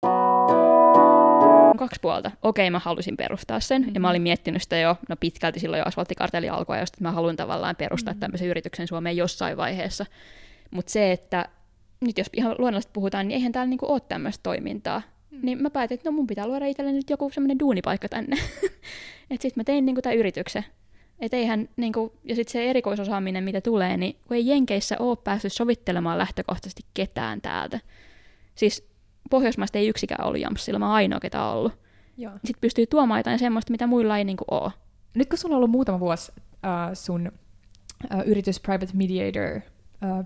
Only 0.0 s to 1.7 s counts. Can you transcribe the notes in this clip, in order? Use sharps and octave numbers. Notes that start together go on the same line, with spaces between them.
F#3 B3 F#4
B3 E4 B4 D5
E3 B3 D4 F#4
D3 A3 E4 G#4